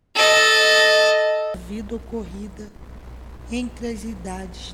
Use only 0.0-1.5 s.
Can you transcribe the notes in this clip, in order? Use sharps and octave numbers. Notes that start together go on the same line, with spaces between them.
A4 D#5